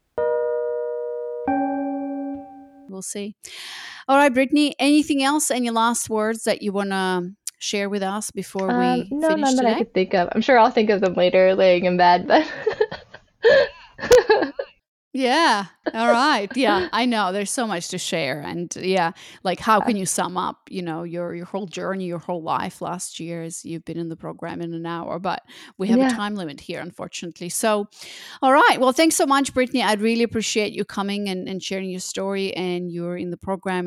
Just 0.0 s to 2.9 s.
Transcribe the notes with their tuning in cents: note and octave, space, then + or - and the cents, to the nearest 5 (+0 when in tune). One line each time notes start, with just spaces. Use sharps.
A#4 +45 D#5 -30
C#4 +0 C#5 +40 G5 +0